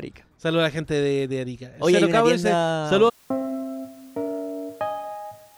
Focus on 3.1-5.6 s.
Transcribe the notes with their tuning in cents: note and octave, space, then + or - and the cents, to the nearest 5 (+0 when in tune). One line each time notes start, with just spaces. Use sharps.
C4 +20 E5 +20
D4 -40 A#4 +0 E5 +0
D#5 +0 G#5 -5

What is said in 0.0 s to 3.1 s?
Arica. Saludos a la gente de, de Arica. Oye, Saludos